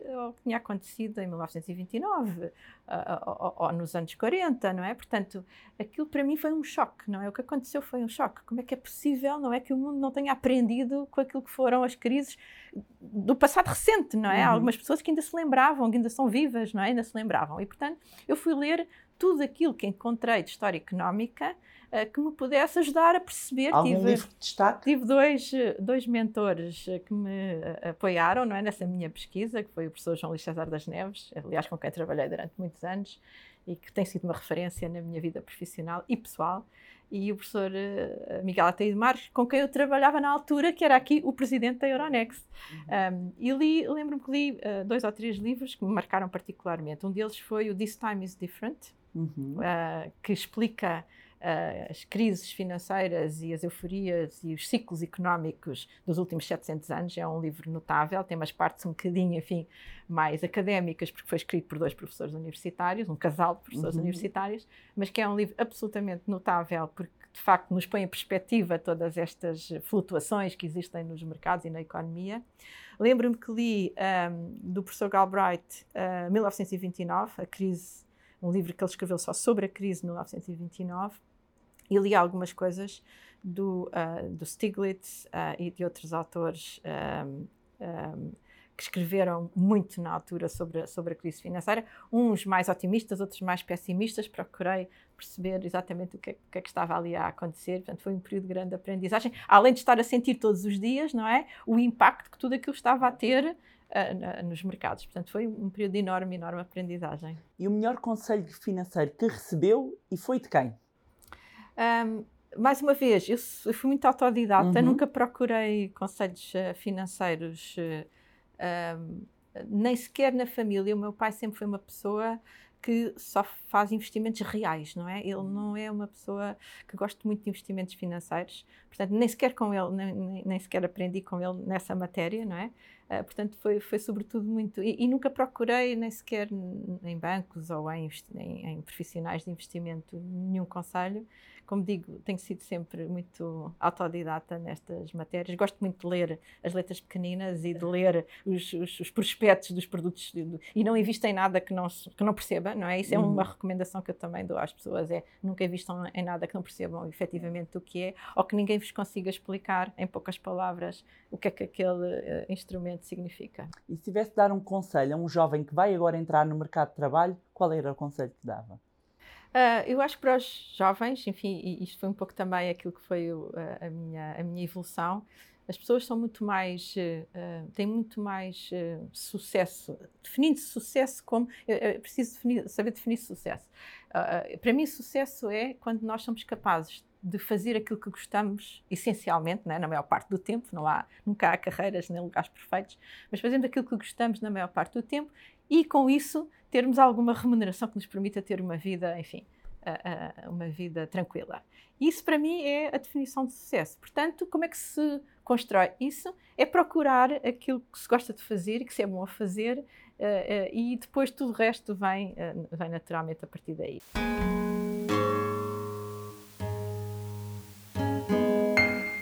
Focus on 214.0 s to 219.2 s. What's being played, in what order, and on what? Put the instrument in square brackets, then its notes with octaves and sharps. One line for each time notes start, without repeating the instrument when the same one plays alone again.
[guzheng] G#3 G#4 B4 [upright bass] A#3
[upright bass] F#3 A#3
[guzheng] G#2 C#5 C6
[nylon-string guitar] G#2
G#2 C#4
G#3 B3 D#4
[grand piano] C7